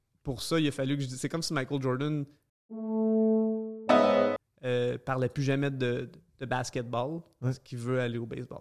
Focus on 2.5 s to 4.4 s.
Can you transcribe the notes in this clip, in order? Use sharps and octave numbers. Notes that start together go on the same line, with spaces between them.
A3
G#2 B3 C#5 D#5 E5